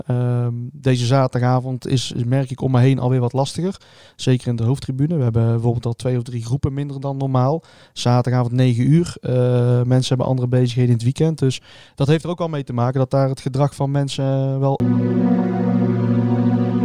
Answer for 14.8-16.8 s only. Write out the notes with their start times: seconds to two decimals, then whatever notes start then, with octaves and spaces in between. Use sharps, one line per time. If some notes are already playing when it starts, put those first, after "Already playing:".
Already playing: A#2 F#3 B3
15.06 A#3
15.47 F#3